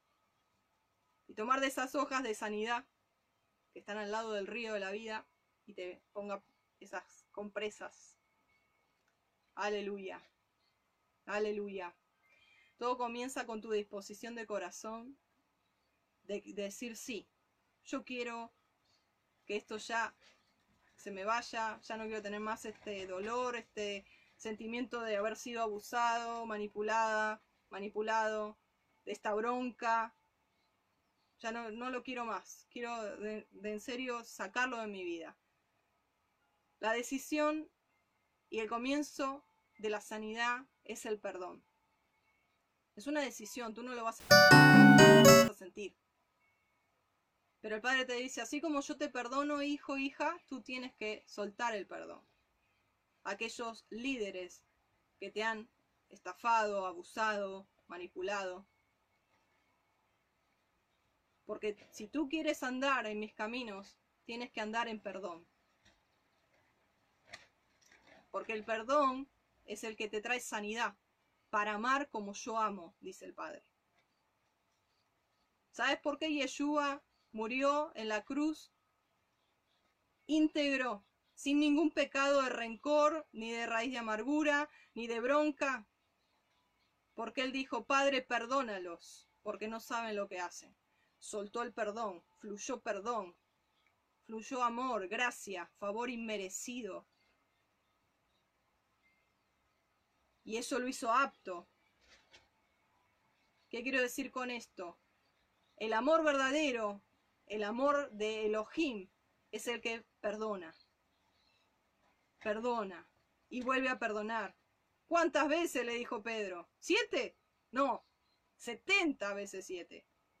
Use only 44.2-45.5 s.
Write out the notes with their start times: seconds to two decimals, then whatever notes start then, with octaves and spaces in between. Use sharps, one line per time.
44.31 D5 F#5
44.51 D3 C4 F#4
44.74 G#3 C#4
44.99 A#3 D#4 G4 F#7
45.25 C#5 E5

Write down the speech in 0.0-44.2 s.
Y tomar de esas hojas de sanidad que están al lado del río de la vida y te ponga esas compresas. Aleluya. Aleluya. Todo comienza con tu disposición de corazón de, decir sí. Yo quiero que esto ya se me vaya, ya no quiero tener más este dolor, este sentimiento de haber sido abusado, manipulada, manipulado, de esta bronca. Ya no, lo quiero más. Quiero de, en serio sacarlo de mi vida. La decisión y el comienzo de la sanidad es el perdón. Es una decisión, tú no lo vas